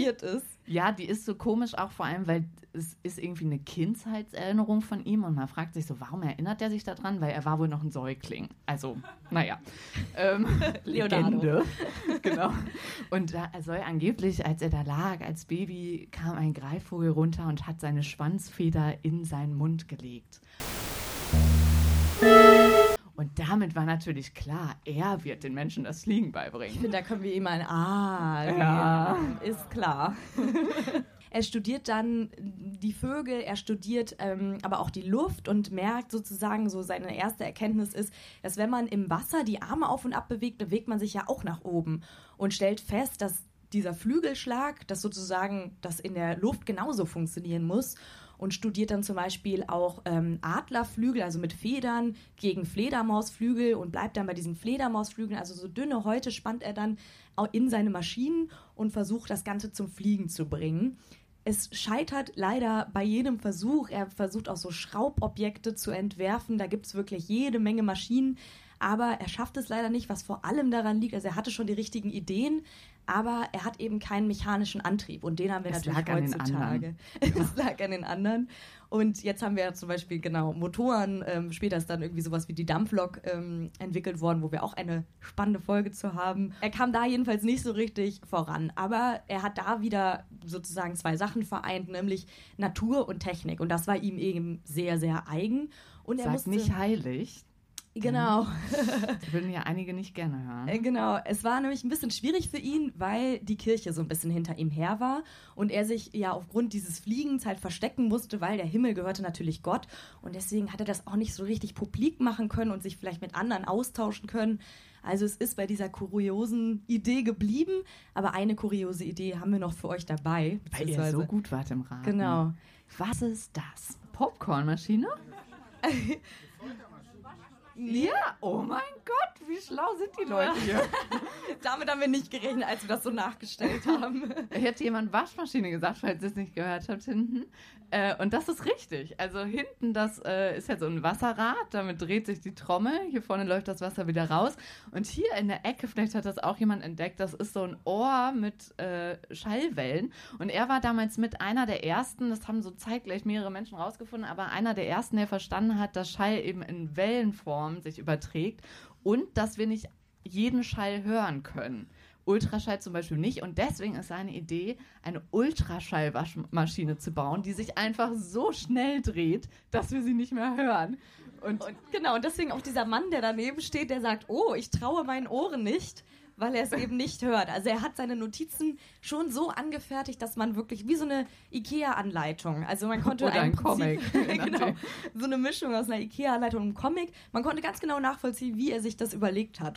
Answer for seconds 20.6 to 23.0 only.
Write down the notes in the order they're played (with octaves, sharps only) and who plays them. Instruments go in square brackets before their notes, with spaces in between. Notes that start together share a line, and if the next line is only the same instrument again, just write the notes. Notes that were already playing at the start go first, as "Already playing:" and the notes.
[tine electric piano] D#2
[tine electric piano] A#3 A6 [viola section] G#4 A4 E5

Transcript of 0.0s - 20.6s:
weird ist. Ja, die ist so komisch auch vor allem, weil es ist irgendwie eine Kindheitserinnerung von ihm und man fragt sich so, warum erinnert er sich daran? Weil er war wohl noch ein Säugling. Also, naja. ähm, Leonardo. Legende. genau. Und da soll angeblich, als er da lag, als Baby, kam ein Greifvogel runter und hat seine Schwanzfeder in seinen Mund gelegt.